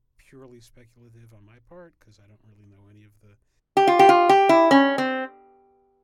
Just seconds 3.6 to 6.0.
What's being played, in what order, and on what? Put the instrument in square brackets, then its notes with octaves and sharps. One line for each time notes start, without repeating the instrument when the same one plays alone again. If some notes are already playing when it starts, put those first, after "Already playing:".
[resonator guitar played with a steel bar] G4
F4
G4
F4
G4
E4
C#4
C4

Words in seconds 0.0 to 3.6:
purely speculative on my part because I don't really know any of the